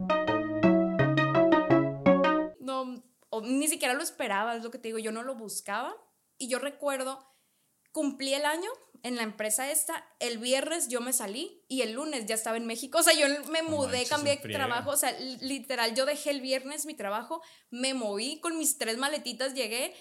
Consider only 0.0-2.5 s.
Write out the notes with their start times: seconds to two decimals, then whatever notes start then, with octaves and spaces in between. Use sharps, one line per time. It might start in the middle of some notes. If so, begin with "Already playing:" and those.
Already playing: F#3
0.10 D#4 D#5
0.27 A2 D#4 D#5
0.63 F#3 E4 E5
0.99 C#3 D#4 D#5
1.17 D#4 D#5
1.35 F#3 E4 E5
1.52 D#4 D#5
1.70 C#3 E4 E5
2.06 F#3 C#4 C#5
2.24 D#4 D#5